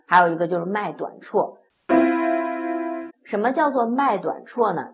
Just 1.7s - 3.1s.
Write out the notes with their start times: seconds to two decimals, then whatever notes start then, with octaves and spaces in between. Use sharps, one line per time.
1.89 C4 E4 F4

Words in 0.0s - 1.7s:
还有一个就是脉短绰。